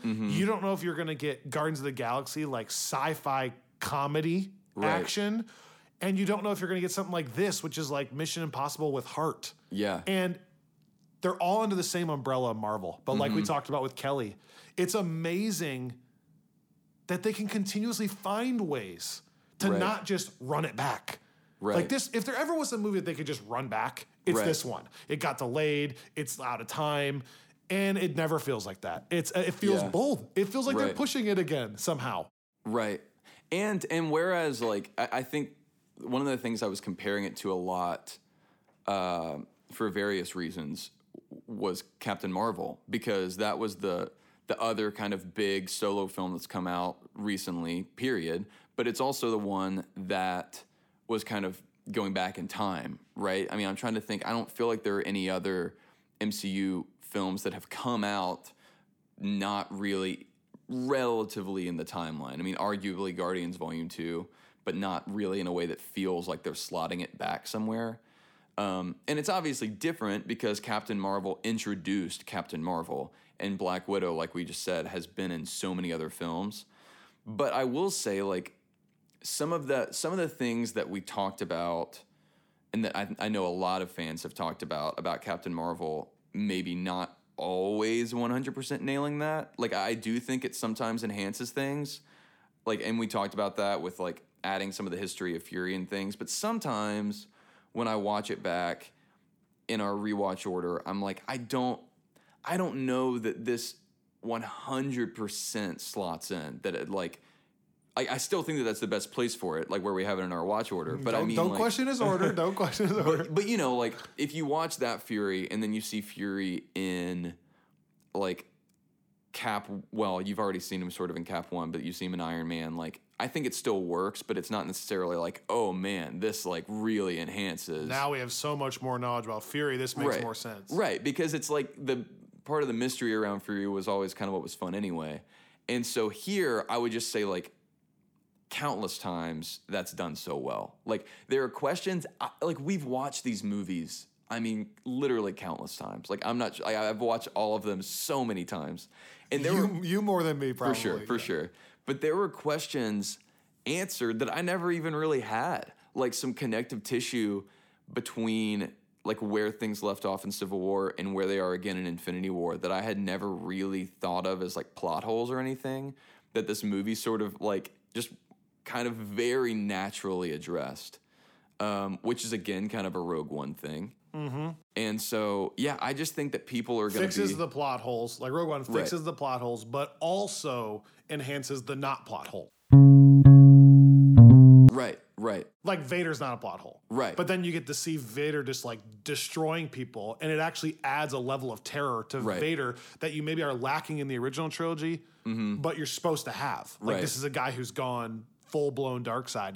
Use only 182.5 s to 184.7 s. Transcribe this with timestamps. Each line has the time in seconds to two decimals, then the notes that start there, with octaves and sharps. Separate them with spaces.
182.73 C#3
183.25 C#3
184.17 A#2
184.30 C3